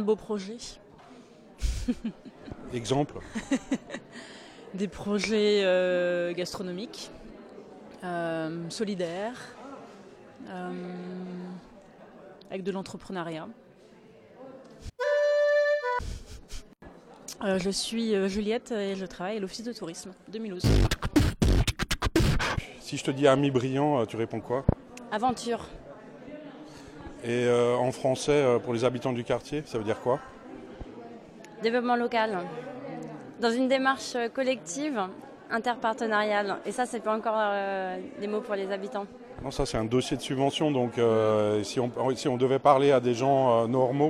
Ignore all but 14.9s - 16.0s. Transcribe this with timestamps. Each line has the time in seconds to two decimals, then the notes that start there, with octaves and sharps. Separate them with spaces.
14.99 B4
15.03 D5
15.82 B4